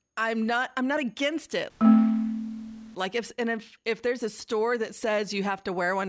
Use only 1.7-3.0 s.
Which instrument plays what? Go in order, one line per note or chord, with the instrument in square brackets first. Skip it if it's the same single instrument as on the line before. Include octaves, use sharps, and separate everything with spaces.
[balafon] A3 C4